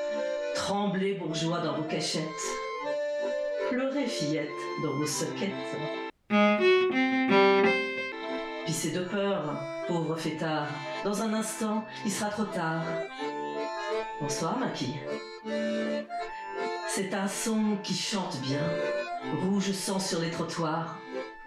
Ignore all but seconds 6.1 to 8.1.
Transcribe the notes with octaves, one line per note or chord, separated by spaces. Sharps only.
G#3
F#4
C4
G3
C5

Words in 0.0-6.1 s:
Tremblez, bourgeois, dans vos cachettes. Pleurez, fillette, dans vos soquettes.